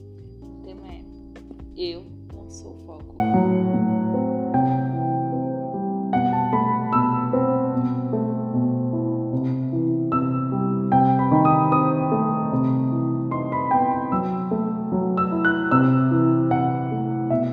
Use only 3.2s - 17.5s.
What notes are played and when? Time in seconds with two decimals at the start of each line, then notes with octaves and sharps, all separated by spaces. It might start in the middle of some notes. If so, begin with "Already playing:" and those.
Already playing: A2 F#5
3.34 F#3
3.74 A2
4.14 C4
4.54 C3 G5
4.93 E3
5.33 C4
5.74 G3
6.13 B2 F#5
6.33 A5
6.53 A3 B5
6.93 B2 E6
7.33 C4
7.73 B2
8.13 A3
8.53 B2
8.93 E4
9.33 C3
9.72 E3
10.12 C3 E6
10.52 G3
10.92 C3 G5
11.19 B5
11.31 D#3
11.45 D#6
11.72 C4 D#6
12.12 A3
12.52 C3
12.92 E3
13.31 D#4 C6
13.52 B5
13.71 B3 G5
13.91 B5
14.12 F#3 E6
14.51 A3
14.92 F#3
15.17 E6
15.32 E4
15.45 F#6
15.71 C3 E6
16.11 E3
16.51 C3 F#5
16.91 A3
17.30 B2 E5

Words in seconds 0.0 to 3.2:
O tema é Eu não sou foco.